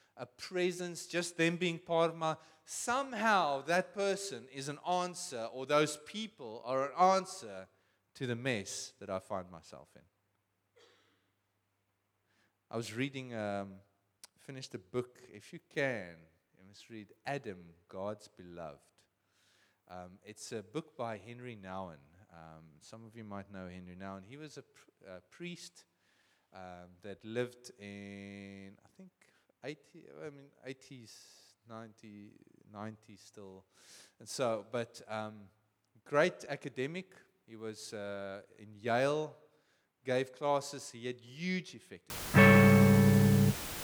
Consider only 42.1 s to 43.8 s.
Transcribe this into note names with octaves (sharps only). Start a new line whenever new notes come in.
C#2 G#2 G3 A4 C#5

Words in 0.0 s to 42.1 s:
a presence, just them being part of my. Somehow that person is an answer, or those people are an answer to the mess that I find myself in. I was reading, um, finished a book. If you can, you must read Adam, God's Beloved. Um, it's a book by Henry Nouwen. Um, some of you might know Henry Nouwen. He was a, pr- a priest um, that lived in, I think, 80, I mean, 80s, 90, 90s still. And so, but um, great academic. He was uh, in Yale, gave classes. He had huge effect.